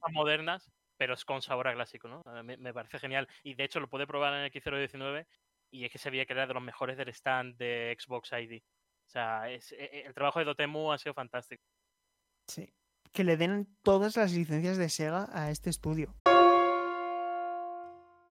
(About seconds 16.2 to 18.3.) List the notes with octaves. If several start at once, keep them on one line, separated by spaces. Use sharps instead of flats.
F4 C#5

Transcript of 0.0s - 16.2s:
cosas modernas, pero es con sabor a clásico, ¿no? A mí Me, parece genial. Y de hecho lo pude probar en el X019 y es que se veía que era de los mejores del stand de Xbox ID. O sea, es, e, e, el trabajo de Dotemu ha sido fantástico. Sí. Que le den todas las licencias de Sega a este estudio.